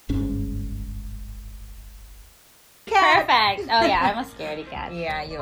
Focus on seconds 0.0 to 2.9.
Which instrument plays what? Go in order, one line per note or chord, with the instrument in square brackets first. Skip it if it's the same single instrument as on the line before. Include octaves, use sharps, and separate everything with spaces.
[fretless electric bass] D1 G1 G#2 C#4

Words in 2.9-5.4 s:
Scaredy cat. Perfect. Oh yeah, I'm a scaredy cat. Yeah, you Are.